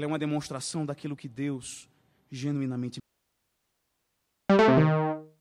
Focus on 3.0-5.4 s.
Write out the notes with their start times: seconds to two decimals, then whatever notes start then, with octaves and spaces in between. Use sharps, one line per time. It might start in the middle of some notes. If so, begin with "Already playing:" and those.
4.49 G3
4.59 A3
4.68 C3
4.77 D#3